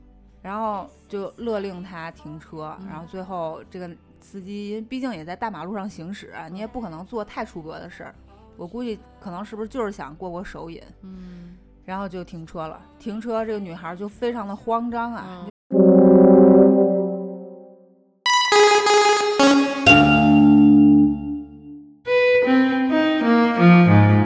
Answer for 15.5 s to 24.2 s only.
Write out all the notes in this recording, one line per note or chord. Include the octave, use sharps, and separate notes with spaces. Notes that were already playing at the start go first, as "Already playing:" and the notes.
F#3 G3 C4
B5
G#4
G#4
C#4
D2 F5
B4
C4
D#4
A#3
F3
G#2